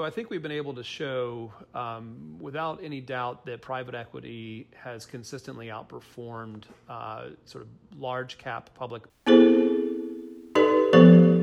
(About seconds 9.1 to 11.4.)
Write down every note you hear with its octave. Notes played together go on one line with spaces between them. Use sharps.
B3 C4 E4 G#4 A4 C5
D#4 G4 A4 B4 D5
F3 A3 B3 G4 A4 C5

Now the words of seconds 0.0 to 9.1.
I think we've been able to show um, without any doubt that private equity has consistently outperformed uh, sort of large cap public